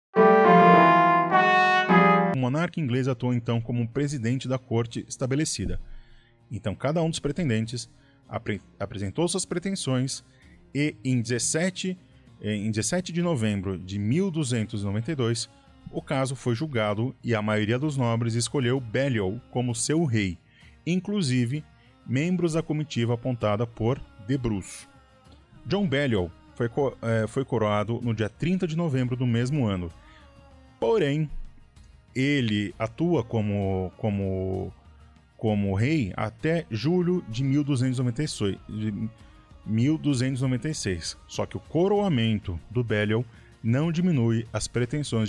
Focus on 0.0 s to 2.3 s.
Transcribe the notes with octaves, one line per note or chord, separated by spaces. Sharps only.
G3 A3 G4
F3 G3 F4
D#3 F3
E3 F#3
F#3 G#3 F#4
F3 G3 G#4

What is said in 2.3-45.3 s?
monarca inglês atuou então como um presidente da corte estabelecida. Então cada um dos pretendentes apre, apresentou suas pretensões e em 17, eh, em 17 de novembro de 1292 o caso foi julgado e a maioria dos nobres escolheu Balliol como seu rei, inclusive membros da comitiva apontada por de Bruce. John Balliol foi, é, foi coroado no dia 30 de novembro do mesmo ano. Porém, ele atua como, como, como rei até julho de 1296, de 1296. Só que o coroamento do Balliol não diminui as pretensões